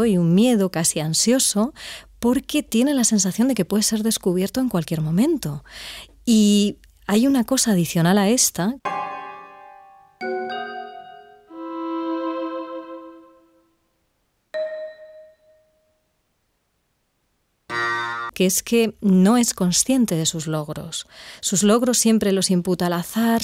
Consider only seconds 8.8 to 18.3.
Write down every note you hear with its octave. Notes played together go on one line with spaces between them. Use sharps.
G4 D5 G#5 C6 C#6
A#3 F#4 C5 F#5 F#6
G#4 F5 F#5 D#6 G6
E4 C5
D#5
A#2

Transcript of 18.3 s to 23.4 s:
que es que no es consciente de sus logros. Sus logros siempre los imputa al azar,